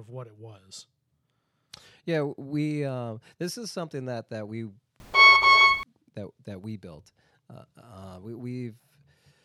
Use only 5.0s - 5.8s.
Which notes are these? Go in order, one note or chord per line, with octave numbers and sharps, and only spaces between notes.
C#6
C#6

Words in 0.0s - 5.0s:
of what it was? Yeah, we um, this is something that that we